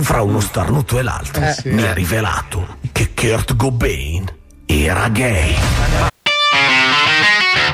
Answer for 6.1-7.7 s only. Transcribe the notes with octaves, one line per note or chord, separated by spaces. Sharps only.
D5
C#3
C3
D3
D#3
G#3
F#4
D2